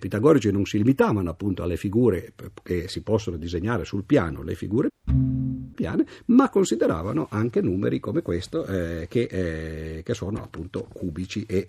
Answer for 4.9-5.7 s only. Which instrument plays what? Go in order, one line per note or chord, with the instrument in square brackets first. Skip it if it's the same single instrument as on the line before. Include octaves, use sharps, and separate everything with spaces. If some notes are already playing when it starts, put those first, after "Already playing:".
[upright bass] D2 C3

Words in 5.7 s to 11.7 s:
piane, ma consideravano anche numeri come questo eh, che, eh, che, sono appunto cubici e